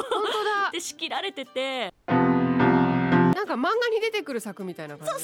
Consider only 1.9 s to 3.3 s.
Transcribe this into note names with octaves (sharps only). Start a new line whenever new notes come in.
F2 C3 F3 B3 F4
C2 C3 F3
C3 F3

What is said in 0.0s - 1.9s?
当だ。で仕切られてて。